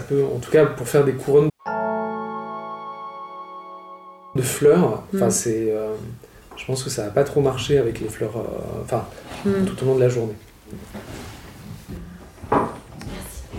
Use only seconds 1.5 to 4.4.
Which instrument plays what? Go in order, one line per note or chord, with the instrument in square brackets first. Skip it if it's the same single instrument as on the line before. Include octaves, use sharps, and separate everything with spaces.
[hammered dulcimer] A2 E3 F#3 [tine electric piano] G#5 A5 F6 [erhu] C#6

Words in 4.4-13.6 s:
de fleurs, enfin, Mm. c'est, euh, je pense que ça va pas trop marcher avec les fleurs, euh, enfin, Mm. tout au long de la journée.